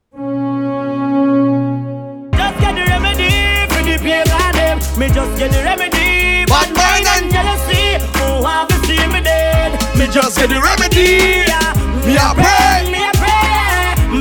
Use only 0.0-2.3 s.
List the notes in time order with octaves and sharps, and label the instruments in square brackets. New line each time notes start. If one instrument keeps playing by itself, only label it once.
[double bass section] B2 C#4